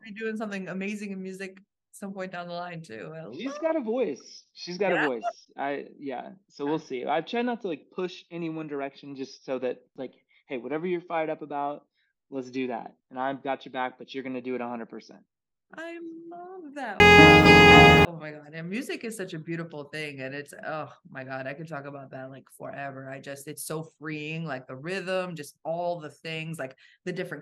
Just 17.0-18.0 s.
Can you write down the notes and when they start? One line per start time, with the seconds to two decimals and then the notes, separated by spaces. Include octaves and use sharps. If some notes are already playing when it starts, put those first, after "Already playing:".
Already playing: F1 G#4
17.18 D#2 D#3
17.44 F1 G#4
17.71 D#2 D#3